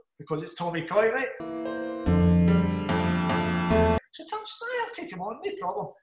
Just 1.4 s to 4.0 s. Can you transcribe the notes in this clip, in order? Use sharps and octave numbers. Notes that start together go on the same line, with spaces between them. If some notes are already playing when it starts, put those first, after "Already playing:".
Already playing: E3 A#3
C5
F2 D3
G3
F2
F2
E2 A3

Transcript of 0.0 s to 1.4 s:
because it's Tommy Coyne, right?